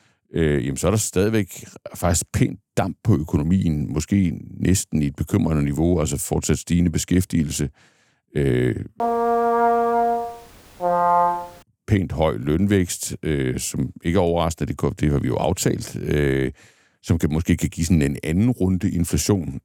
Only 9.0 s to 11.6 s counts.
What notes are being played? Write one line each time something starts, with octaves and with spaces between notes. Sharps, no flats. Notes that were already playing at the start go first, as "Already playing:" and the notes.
Already playing: A#3
F3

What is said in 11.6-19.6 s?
pænt høj lønvækst, øh, som ikke er overraskende, det, det har vi jo aftalt, øh, som kan, måske kan give sådan en anden runde inflation.